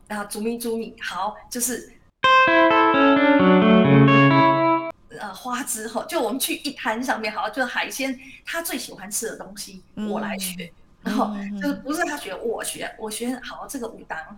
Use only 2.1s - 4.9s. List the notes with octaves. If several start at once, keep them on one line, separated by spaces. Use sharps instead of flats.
C5
E4
A4
C#4
D4
F#3
A3
C#3
C#5
E4